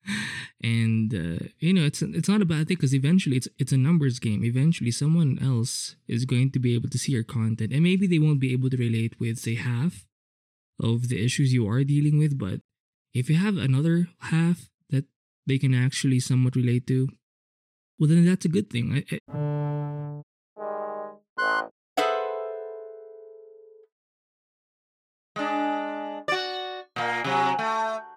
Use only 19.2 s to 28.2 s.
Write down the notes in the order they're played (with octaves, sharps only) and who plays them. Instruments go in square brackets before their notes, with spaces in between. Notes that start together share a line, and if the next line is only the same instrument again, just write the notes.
[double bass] D3
[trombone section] D#3 G3 G#3
[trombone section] A1 [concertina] C6 F#6
[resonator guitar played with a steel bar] G#4 A4 B4 C5 E5 F#5
[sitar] G#3 D4
F#4 D5
A#2 A#3
C3 F#3
A3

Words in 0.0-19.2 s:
and uh, you know, it's it's not a bad thing because eventually it's it's a numbers game. Eventually, someone else is going to be able to see your content, and maybe they won't be able to relate with say half of the issues you are dealing with, but if you have another half that they can actually somewhat relate to, well, then that's a good thing.